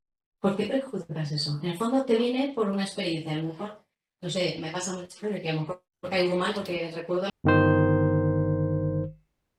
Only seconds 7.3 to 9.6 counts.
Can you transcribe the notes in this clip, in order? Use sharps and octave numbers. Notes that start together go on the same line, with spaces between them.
G1 D#3 C5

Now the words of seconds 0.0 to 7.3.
¿Por qué prejuzgas eso? En el fondo te viene por una experiencia, a lo mejor, no sé, me pasa mucho de que a lo mejor caigo mal porque recuerdo a